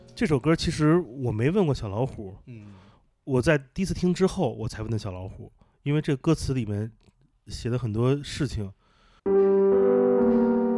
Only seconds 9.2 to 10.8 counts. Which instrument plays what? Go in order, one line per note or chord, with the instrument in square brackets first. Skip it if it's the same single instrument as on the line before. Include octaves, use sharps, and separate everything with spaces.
[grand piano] G3
B3
A#3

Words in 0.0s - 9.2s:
这首歌其实我没问过小老虎，嗯我在第一次听之后，我才问的小老虎，因为这歌词里面写的很多事情，